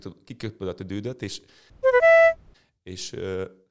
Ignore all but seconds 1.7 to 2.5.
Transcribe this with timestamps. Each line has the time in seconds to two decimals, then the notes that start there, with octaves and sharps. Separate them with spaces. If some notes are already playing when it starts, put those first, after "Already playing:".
1.84 C5
1.92 B4
2.01 E5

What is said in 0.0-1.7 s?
kiköpöd a tüdődet, és,